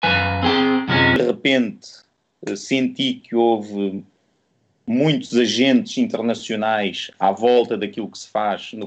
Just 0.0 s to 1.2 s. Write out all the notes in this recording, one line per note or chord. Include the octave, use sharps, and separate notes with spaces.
F#2 F3 B4 G#5
C4 G#4 G5
F#2 C3 F3 G#3 C#4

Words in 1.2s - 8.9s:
repente, uh, senti que houve muitos agentes internacionais à volta daquilo que se faz no